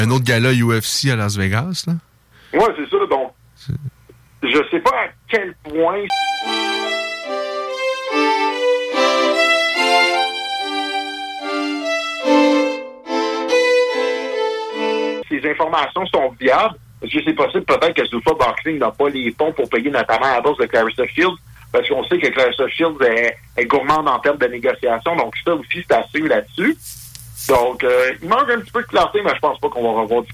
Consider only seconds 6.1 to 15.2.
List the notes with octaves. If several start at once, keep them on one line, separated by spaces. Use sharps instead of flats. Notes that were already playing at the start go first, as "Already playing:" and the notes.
Already playing: G5
A3 E4 G4 G5
E5
C4 G4 D5
C5
D4 G4 A4
B4
C4 E4 G4 D5
E5
C4 F4 A4 F5
G5
D4 G4
D4 G4 F5
E5
B3 D4 A4 C5
C4 E4 A4
B4
C4 E4 A4 B4
A4
A3 D4 A4 B4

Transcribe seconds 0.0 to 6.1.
un autre gala UFC à Las Vegas, là? Ouais, c'est ça. Donc, je sais pas à quel point